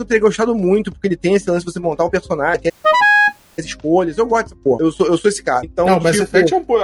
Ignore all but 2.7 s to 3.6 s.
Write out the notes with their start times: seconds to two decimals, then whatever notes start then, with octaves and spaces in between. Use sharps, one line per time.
2.85 D#5
2.93 B5
3.01 G#5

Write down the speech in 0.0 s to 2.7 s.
eu teria gostado muito, porque ele tem esse lance de você montar um personagem, tem